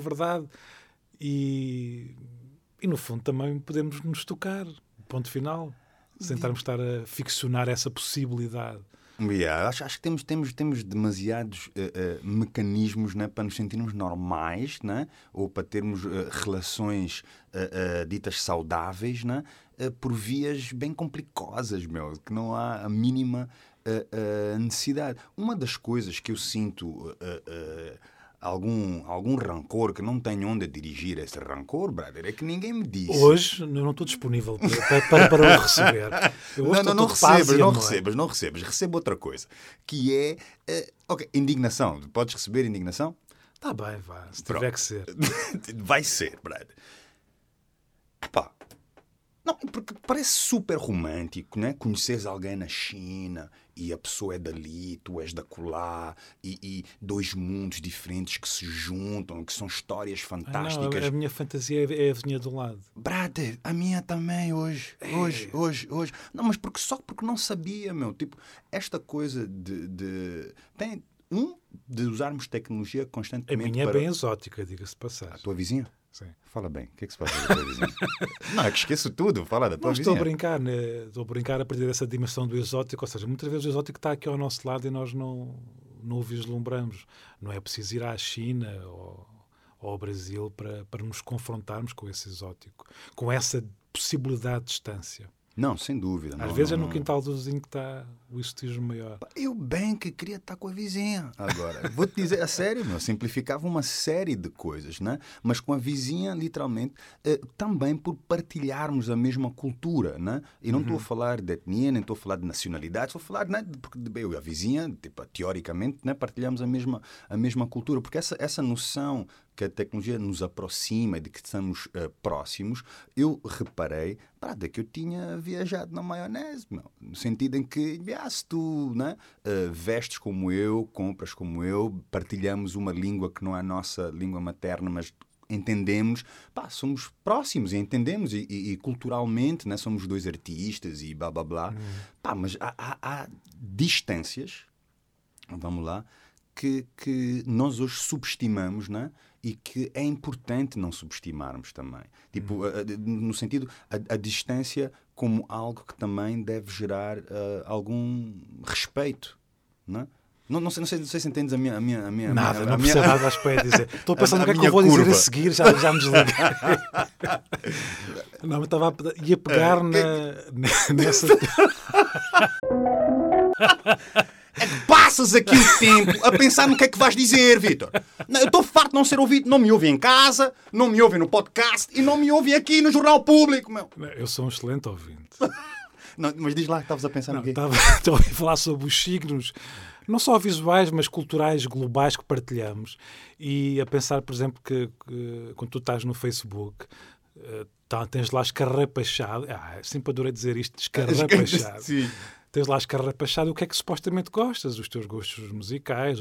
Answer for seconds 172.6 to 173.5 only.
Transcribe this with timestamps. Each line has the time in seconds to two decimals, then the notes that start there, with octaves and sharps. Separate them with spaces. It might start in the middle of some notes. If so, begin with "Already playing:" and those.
172.63 C5
172.70 B3 B4
172.86 F#5
172.93 E5
173.00 D#5
173.08 C4 C5
173.20 E4 E5
173.32 F#4 F#5